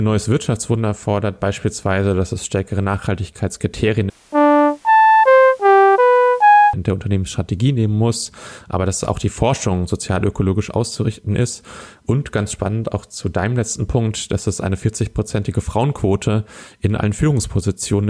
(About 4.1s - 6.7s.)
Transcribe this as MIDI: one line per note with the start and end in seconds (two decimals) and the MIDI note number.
4.34 4.70 62
4.86 5.21 81
5.26 5.51 72
5.62 5.96 67
5.98 6.35 71
6.41 6.69 80